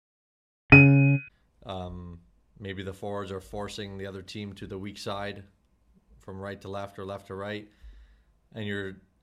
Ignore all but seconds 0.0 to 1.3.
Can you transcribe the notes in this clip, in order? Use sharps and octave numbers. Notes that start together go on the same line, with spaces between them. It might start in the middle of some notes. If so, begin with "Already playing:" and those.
C#3 D#7